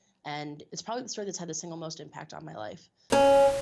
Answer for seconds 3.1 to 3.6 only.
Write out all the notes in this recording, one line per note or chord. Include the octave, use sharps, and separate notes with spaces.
C#4